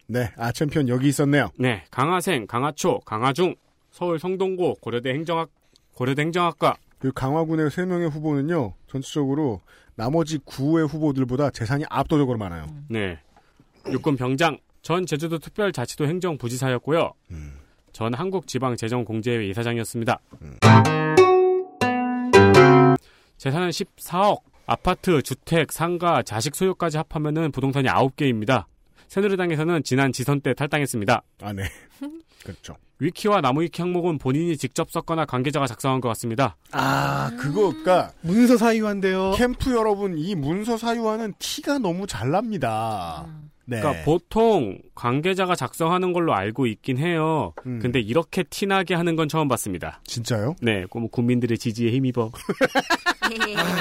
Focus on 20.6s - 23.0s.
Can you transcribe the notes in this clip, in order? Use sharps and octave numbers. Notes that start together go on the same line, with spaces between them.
A2 C3 E3
D#3
F#4
B3
G2 G4 B4
C#3 C4 F#4